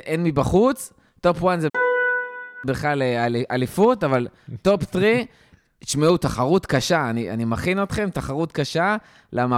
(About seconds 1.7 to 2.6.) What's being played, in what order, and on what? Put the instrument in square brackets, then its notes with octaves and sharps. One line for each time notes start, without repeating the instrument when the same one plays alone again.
[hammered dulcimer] B4